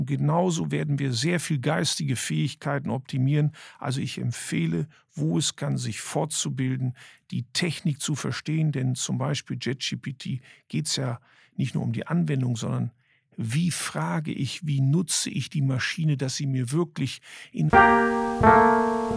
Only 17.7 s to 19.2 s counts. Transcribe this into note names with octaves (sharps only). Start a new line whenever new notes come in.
A#3 G4 G5 A#5
A3 A#3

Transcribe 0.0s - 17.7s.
genauso werden wir sehr viel geistige Fähigkeiten optimieren. Also ich empfehle, wo es kann, sich fortzubilden, die Technik zu verstehen, denn zum Beispiel JetGPT geht es ja nicht nur um die Anwendung, sondern wie frage ich, wie nutze ich die Maschine, dass sie mir wirklich in